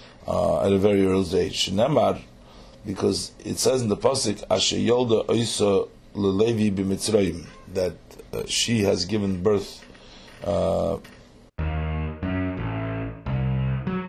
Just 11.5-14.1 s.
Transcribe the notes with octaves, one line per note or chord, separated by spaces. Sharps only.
D#2
F#2
A1
C2
F#3